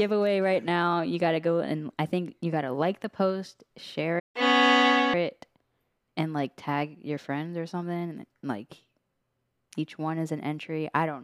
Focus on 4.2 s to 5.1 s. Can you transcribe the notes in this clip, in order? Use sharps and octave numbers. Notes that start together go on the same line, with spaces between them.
B3 C#4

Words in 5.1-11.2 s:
it, and like tag your friends or something. And, like each one is an entry. I don't